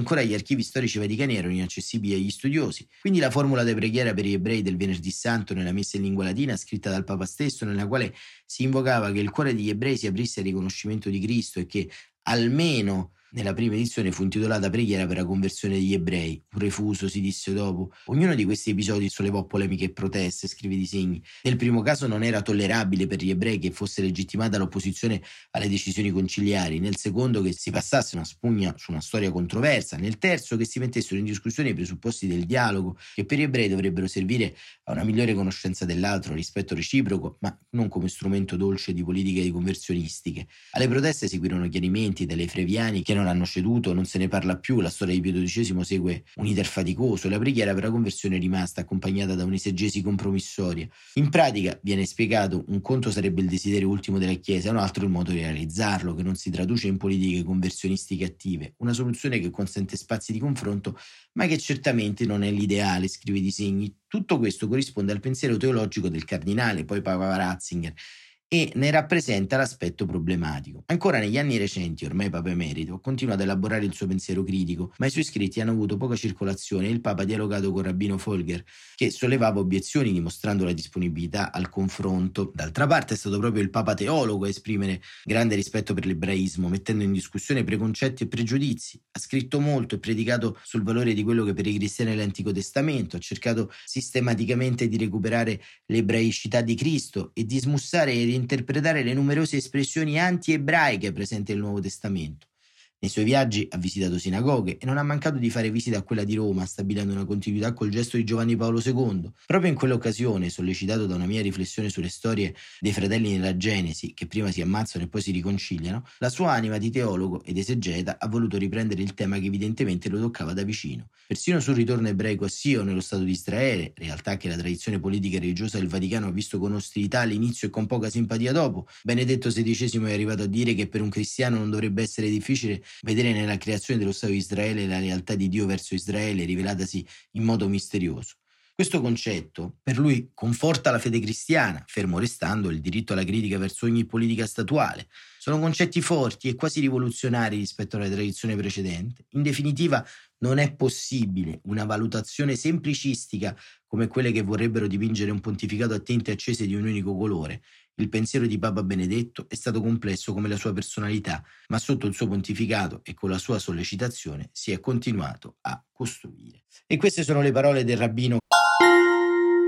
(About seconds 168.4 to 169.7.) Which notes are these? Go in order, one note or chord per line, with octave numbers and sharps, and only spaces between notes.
F5 G#5 A5 C6 F6 F#6
F4 A#5 A#6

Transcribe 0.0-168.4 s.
ancora gli archivi storici vaticani erano inaccessibili agli studiosi. Quindi la formula di preghiera per gli ebrei del venerdì santo nella messa in lingua latina scritta dal Papa stesso, nella quale si invocava che il cuore degli ebrei si aprisse al riconoscimento di Cristo e che almeno nella prima edizione fu intitolata Preghiera per la conversione degli ebrei, un refuso si disse dopo. Ognuno di questi episodi sollevò polemiche e proteste, scrive Disegni. Nel primo caso non era tollerabile per gli ebrei che fosse legittimata l'opposizione alle decisioni conciliari, nel secondo che si passasse una spugna su una storia controversa, nel terzo che si mettessero in discussione i presupposti del dialogo, che per gli ebrei dovrebbero servire a una migliore conoscenza dell'altro, rispetto reciproco, ma non come strumento dolce di politiche di conversionistiche. Alle proteste seguirono chiarimenti delle freviani che non hanno ceduto, non se ne parla più, la storia di Pio XII segue un iter faticoso, la preghiera per la conversione è rimasta accompagnata da un'esegesi compromissoria. In pratica viene spiegato un conto sarebbe il desiderio ultimo della Chiesa, un altro il modo di realizzarlo, che non si traduce in politiche conversionistiche attive, una soluzione che consente spazi di confronto, ma che certamente non è l'ideale, scrive Disegni. Tutto questo corrisponde al pensiero teologico del cardinale, poi Papa Ratzinger, e ne rappresenta l'aspetto problematico. Ancora negli anni recenti, ormai Papa Emerito, continua ad elaborare il suo pensiero critico, ma i suoi scritti hanno avuto poca circolazione e il Papa ha dialogato con Rabbino Folger, che sollevava obiezioni dimostrando la disponibilità al confronto. D'altra parte è stato proprio il Papa teologo a esprimere grande rispetto per l'ebraismo, mettendo in discussione preconcetti e pregiudizi. Ha scritto molto e predicato sul valore di quello che per i cristiani è l'Antico Testamento, ha cercato sistematicamente di recuperare l'ebraicità di Cristo e di smussare e interpretare le numerose espressioni anti-ebraiche presenti nel Nuovo Testamento. Nei suoi viaggi ha visitato sinagoghe e non ha mancato di fare visita a quella di Roma, stabilendo una continuità col gesto di Giovanni Paolo II. Proprio in quell'occasione, sollecitato da una mia riflessione sulle storie dei fratelli nella Genesi, che prima si ammazzano e poi si riconciliano, la sua anima di teologo ed esegeta ha voluto riprendere il tema che evidentemente lo toccava da vicino. Persino sul ritorno ebraico a Sio nello Stato di Israele, realtà che la tradizione politica e religiosa del Vaticano ha visto con ostilità all'inizio e con poca simpatia dopo, Benedetto XVI è arrivato a dire che per un cristiano non dovrebbe essere difficile vedere nella creazione dello Stato di Israele la realtà di Dio verso Israele rivelatasi in modo misterioso. Questo concetto per lui conforta la fede cristiana, fermo restando il diritto alla critica verso ogni politica statuale. Sono concetti forti e quasi rivoluzionari rispetto alla tradizione precedente. In definitiva, non è possibile una valutazione semplicistica come quelle che vorrebbero dipingere un pontificato a tinte accese di un unico colore, il pensiero di Papa Benedetto è stato complesso come la sua personalità, ma sotto il suo pontificato e con la sua sollecitazione si è continuato a costruire. E queste sono le parole del rabbino